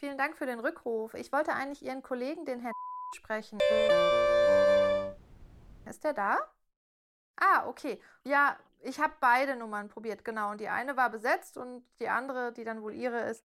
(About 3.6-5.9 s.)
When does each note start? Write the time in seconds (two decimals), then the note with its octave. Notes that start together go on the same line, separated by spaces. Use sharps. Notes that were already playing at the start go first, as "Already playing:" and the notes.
Already playing: C5 D5
3.70 A3
3.89 F3 C5 D5
4.08 A#2
4.27 A#2
4.46 G2
4.65 G2